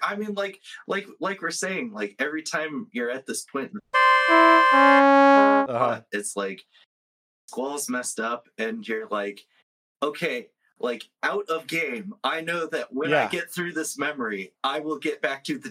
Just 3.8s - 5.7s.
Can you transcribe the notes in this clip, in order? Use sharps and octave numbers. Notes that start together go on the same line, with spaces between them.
C5 D5 C6
E4
C#4
G#3